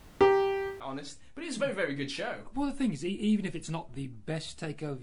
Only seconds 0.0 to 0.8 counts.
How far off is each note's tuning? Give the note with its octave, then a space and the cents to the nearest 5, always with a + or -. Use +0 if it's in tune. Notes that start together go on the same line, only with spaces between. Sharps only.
G4 +0 A#5 +0